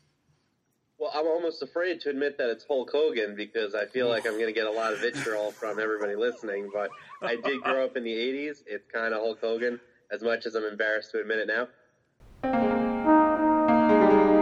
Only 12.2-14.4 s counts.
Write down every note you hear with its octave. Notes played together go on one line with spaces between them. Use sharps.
C4
A#3
G#3
A#3
D#4
D#4
A#3
G#3
G3
G#3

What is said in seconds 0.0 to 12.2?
Well, I'm almost afraid to admit that it's Hulk Hogan because I feel like I'm going to get a lot of vitriol from everybody listening. But I did grow up in the '80s. It's kind of Hulk Hogan, as much as I'm embarrassed to admit it now.